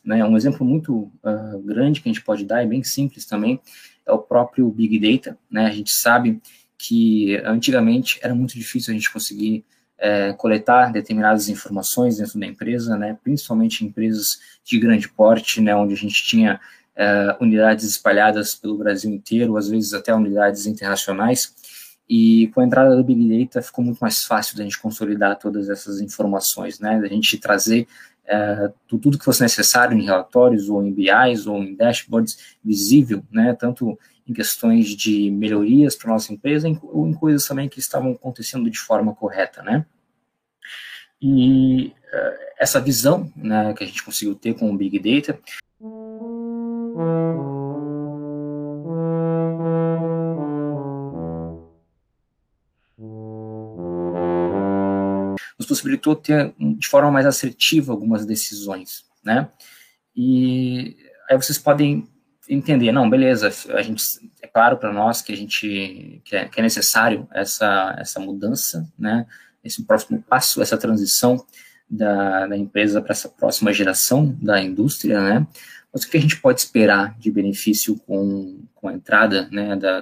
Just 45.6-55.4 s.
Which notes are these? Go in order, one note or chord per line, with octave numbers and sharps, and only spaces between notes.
A3
A#3
E3
C#3
D3
D3
E3
E3
E3
D3
C#3
E2
A2
F2
F2
G2